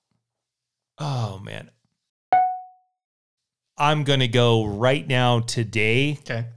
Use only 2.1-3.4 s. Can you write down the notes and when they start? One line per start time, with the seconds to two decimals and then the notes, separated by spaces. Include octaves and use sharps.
2.33 F#5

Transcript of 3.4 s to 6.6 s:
I'm gonna go right now today Okay.